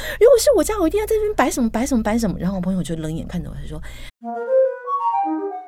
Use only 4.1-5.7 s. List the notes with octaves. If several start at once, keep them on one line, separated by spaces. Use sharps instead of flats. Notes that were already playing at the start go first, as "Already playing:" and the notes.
A#3
A#4
C5
B4
C#6
A#5
G5
D#4
G4
F#5